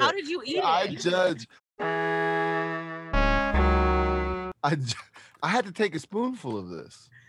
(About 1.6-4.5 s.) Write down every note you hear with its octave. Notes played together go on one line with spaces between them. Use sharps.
E3 G#4
D1 G#3 C#4
C#2 D#3 F#3